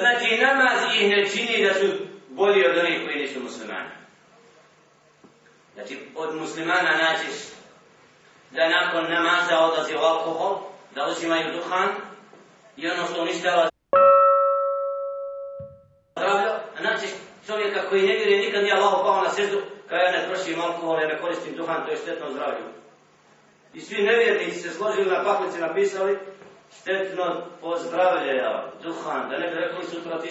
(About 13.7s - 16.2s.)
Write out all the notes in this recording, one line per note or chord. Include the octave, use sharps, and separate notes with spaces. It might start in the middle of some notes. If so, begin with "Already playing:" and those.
C#5 E6